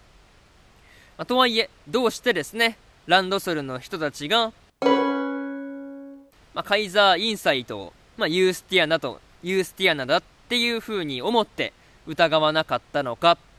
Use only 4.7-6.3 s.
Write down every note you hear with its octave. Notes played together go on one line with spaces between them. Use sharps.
C#4 B4